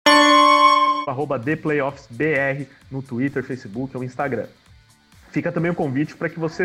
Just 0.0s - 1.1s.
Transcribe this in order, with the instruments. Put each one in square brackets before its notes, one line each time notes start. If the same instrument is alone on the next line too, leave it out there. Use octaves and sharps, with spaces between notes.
[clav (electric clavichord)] D4 [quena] C6 [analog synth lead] C#6